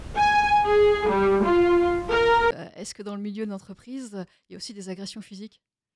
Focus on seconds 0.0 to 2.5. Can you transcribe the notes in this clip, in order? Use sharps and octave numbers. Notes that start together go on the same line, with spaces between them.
G#5
G#4
G3
F4
A#4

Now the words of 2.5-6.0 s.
Euh, Est-ce que dans le milieu d'entreprise, il y a aussi des agressions physiques?